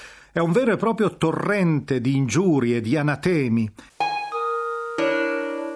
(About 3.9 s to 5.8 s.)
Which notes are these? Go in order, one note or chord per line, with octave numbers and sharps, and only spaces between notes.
G#5
A#4 D#6
D4 E4 C#5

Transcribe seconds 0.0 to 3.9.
È un vero e proprio torrente di ingiurie, di anatemi